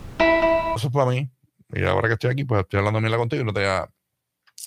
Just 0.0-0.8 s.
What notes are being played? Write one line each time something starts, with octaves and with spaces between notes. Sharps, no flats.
E4 B5
E4